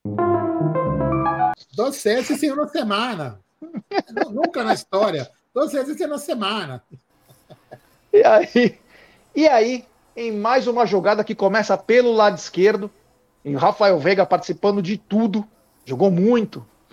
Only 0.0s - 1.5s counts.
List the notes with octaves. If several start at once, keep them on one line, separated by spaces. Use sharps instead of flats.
G#2
F4
E4
D#3
C5
C#2
E4
D6
G#5
F#5